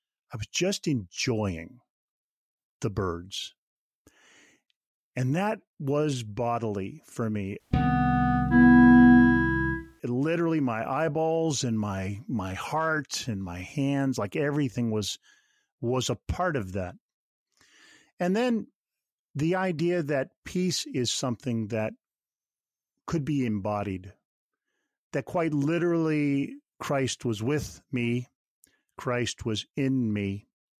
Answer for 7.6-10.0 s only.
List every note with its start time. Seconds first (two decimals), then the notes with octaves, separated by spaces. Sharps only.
7.73 C2 D#3 B3 C4
8.51 B3 E4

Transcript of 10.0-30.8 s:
Literally my eyeballs and my my heart and my hands, like everything was was a part of that. And then the idea that peace is something that could be embodied, that quite literally Christ was with me, Christ was in me,